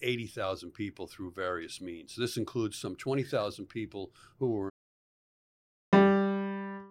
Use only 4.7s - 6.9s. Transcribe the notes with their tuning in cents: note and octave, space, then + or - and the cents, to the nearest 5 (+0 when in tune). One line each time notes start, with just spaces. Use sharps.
G3 +5